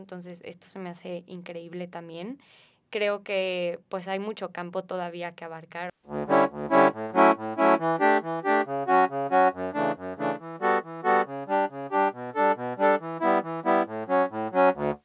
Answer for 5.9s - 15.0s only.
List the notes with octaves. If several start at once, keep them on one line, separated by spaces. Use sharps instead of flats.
D2
D3 G3 C#4 E4
D2
D3 G3 C#4 E4
A2
F#3 A3 C#4 E4
A2
F#3 A3 C#4 E4
E3
A3 D4 G4
E3
A3 D4 G4
C#3
F#3 C#4 F#4
C#3
F#3 C#4 F#4
F#2
C#3 E3 A3 D4
F#2
C#3 E3 A3 D4
E3
G3 B3 F#4 A4
E3
G3 B3 F#4 A4
C#3
G3 D4 G4
C#3
G3 D4 G4
B2
G3 D4 A4
B2
G3 D4 A4
E3
G3 B3 E4
E3
G3 B3 E4
A2
F#3 C#4
A2
F#3 C#4
D2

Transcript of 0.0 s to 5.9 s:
Entonces, esto se me hace increíble también. Creo que pues hay mucho campo todavía que abarcar.